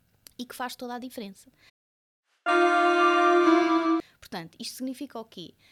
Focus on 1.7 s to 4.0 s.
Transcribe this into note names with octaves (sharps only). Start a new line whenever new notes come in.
D#4 F4 F5 D6
E4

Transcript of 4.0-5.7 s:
Portanto, isto significa o quê?